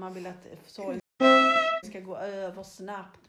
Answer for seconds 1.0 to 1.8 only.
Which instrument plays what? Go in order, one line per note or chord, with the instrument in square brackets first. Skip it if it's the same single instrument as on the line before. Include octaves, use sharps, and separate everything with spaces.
[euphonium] C4 [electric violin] E5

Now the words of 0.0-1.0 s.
man vill att sorgen